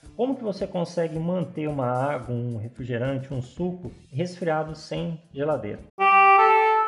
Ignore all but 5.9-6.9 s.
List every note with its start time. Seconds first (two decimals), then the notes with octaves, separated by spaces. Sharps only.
6.00 G4
6.38 A4